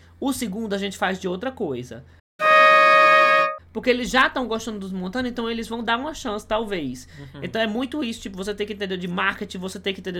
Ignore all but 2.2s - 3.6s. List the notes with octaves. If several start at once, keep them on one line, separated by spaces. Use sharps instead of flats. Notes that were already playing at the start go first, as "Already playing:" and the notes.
C#5 D#5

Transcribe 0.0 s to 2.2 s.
O segundo a gente faz de outra coisa.